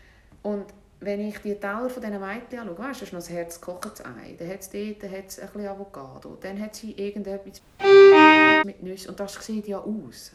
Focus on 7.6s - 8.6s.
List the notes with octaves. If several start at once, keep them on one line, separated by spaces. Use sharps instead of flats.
G4
D#4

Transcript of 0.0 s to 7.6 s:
Und wenn ich die Teller von diesen Mädchen anschaue, weißt du, da ist noch ein Herz gekochtes Ei, dann hat es dort dann hat's ein bisschen Avocado, dann hat sie irgendetwas